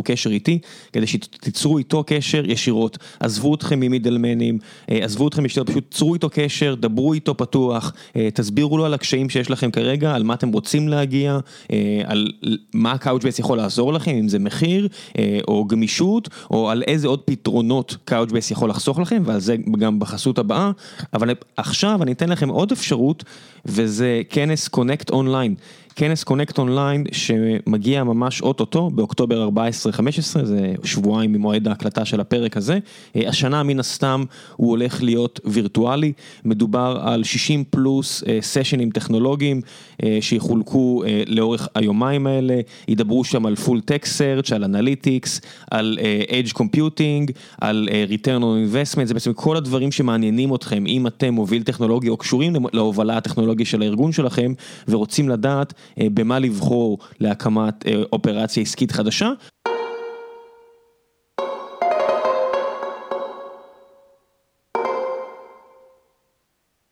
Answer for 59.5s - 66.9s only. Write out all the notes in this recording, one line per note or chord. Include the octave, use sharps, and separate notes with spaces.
A#4
C#5
F5
D#5
C#5
D#5
C5
C#5
C#5
C#5
A#4
C5